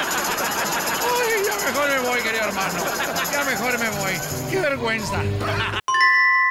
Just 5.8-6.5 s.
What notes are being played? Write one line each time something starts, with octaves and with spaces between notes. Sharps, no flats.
C6
A6
B6